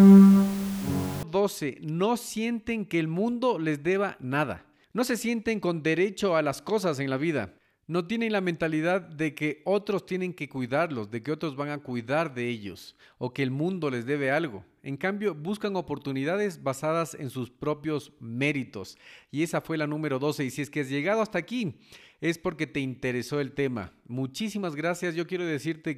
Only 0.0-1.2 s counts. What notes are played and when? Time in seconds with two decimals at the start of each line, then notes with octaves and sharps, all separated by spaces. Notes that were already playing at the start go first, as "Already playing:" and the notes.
Already playing: G3
0.83 F#2 C#3